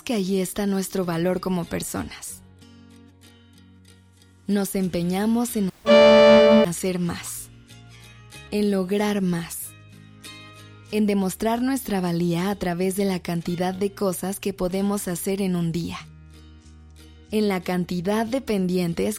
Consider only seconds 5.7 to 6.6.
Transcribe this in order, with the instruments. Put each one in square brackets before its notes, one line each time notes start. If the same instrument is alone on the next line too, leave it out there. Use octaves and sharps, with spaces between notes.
[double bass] A3 [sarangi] D5